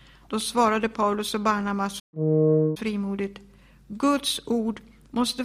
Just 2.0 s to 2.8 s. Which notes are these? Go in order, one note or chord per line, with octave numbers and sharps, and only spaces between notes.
D#3